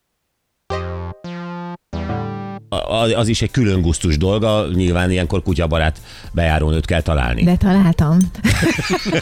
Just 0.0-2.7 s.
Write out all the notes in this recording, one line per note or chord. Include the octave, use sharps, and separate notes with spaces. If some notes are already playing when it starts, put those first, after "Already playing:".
F2 G4 C5 D#5
F3
E2 G3
A2 D3